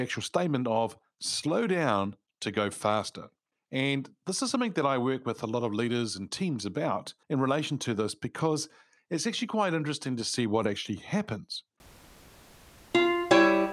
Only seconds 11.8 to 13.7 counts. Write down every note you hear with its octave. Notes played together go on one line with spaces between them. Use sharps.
F4
G3 E4 C#5 G5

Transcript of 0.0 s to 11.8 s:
actual statement of slow down to go faster. And this is something that I work with a lot of leaders and teams about in relation to this because it's actually quite interesting to see what actually happens.